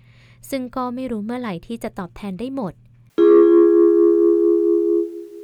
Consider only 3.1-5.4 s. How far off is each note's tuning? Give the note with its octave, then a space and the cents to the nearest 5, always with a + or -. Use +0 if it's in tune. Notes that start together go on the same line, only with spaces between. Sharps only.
F4 -45 G#4 -5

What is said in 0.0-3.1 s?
ซึ่งก็ไม่รู้เมื่อไหร่ที่จะตอบแทนได้หมด